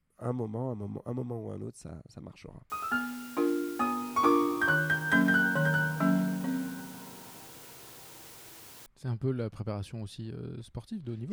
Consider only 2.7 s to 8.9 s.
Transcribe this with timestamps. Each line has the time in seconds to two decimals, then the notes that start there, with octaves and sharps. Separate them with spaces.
2.72 D#6
2.82 E6
2.92 B3 F6
3.37 D4 F4 A#4
3.79 B3 D#6
4.16 C#6
4.23 D4 F4 A#4 D6
4.61 G6
4.68 D#3 F#6
4.90 G6
5.12 F#3 A#3 C#4 G6
5.28 G6
5.34 F#6
5.55 D#3 F#6
5.65 G6
5.74 F#6
6.00 F#3 A#3 C#4
6.44 C4